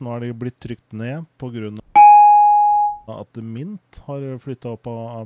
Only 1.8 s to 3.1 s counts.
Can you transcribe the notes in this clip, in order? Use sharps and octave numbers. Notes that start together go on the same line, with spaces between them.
G#5